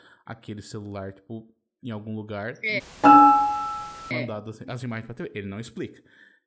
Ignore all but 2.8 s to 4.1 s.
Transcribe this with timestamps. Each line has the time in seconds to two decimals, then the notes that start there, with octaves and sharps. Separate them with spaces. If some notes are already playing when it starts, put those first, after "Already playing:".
3.04 G#5 E6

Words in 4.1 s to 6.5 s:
e mandado as, as imagens pra TV. Ele não explica.